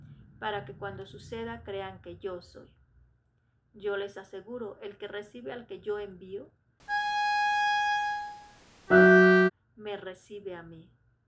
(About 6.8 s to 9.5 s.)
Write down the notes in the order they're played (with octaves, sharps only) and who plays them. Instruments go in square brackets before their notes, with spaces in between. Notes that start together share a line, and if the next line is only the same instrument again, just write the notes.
[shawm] G#5
[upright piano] F#3 E5 F#6 [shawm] G4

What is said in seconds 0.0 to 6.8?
para que cuando suceda crean que yo soy. Yo les aseguro, el que recibe al que yo envío,